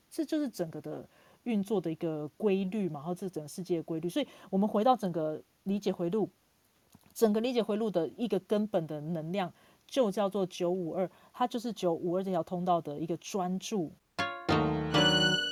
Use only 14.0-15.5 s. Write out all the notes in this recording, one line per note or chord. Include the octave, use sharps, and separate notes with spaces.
F4 C#5
D#2 F#3 A3 D#4 F4
D#3 F#3 A#3 D4 B4 F#6